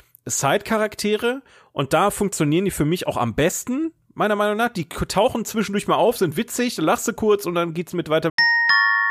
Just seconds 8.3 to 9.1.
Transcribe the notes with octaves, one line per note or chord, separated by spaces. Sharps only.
A#5 A#6
C#6 F6 A6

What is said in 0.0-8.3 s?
Side-Charaktere und da funktionieren die für mich auch am besten meiner Meinung nach. Die tauchen zwischendurch mal auf, sind witzig, lachst du kurz und dann geht's mit weiter